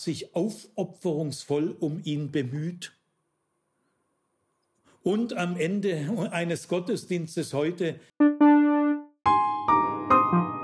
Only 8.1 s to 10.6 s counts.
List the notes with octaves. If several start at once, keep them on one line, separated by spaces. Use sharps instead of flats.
D4
D4
G#5 C6
A#5 D6
C4 C6 D#6
F3